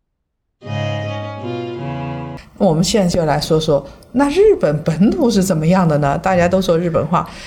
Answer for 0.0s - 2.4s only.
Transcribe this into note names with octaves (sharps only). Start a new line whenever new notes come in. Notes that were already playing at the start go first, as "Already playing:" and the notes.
G#2 C#3 D#5
C#4
B2 F4
E2 C#3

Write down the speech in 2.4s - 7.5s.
我们现在就来说说。那日本本土是怎么样的呢？大家都说日本话，